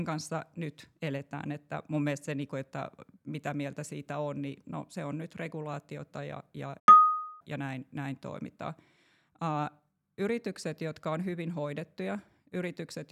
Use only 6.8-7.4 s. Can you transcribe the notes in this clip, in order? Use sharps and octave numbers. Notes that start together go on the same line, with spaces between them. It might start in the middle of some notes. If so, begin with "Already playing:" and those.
D#6